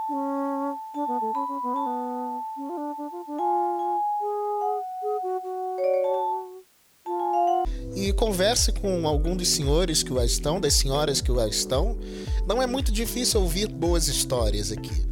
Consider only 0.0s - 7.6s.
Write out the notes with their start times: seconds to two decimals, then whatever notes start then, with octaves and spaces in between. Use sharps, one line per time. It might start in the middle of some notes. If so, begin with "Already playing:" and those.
Already playing: A5
0.09 D4
0.13 C#4
0.94 D4 A5
1.08 B3
1.21 A3
1.35 C#4 B5
1.48 C#4
1.63 B3
1.74 C#4 A5
1.86 B3
2.57 C#4
2.69 F4
2.77 D4
2.98 D4
3.12 F4
3.27 D4
3.39 F4 G#5
3.79 G#5
4.21 G#4
4.61 F#5
5.03 G#4
5.23 F#4
5.43 F#4
5.78 C#5
5.84 D5
5.94 C#5
6.04 A5
6.14 A5
7.06 F4 A5
7.20 G#5
7.33 F5
7.47 F#5